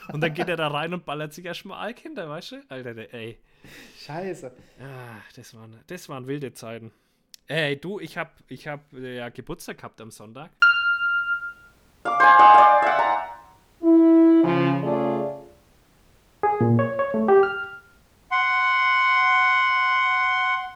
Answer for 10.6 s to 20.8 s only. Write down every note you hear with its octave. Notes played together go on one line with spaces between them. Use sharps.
F6
F5 D6
C5 G#5
D#5 F#5
D5 F5
E5 F#5
A#5
E4
C#3 F3
C#3 A3 F4 G#4 D5
G#4
A#2
C#5
C#5
A3
G4
F6
F#5 C6